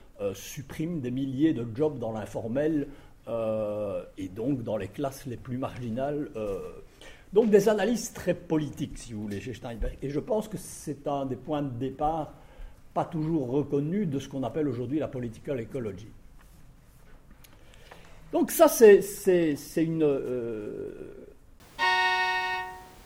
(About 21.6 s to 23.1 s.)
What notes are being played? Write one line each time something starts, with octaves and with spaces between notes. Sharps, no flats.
F#4 A#5